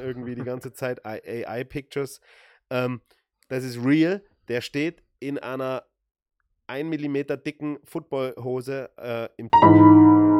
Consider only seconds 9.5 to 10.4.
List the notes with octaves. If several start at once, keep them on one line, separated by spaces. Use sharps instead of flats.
A#5
G#2 E3 B5